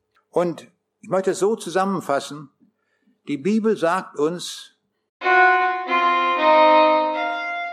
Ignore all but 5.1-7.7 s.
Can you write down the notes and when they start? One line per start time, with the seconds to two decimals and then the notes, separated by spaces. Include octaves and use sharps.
5.21 F4 F#4
5.86 C4 F4
6.37 C4 D#4
7.13 F5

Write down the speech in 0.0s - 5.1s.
Und ich möchte es so zusammenfassen. Die Bibel sagt uns,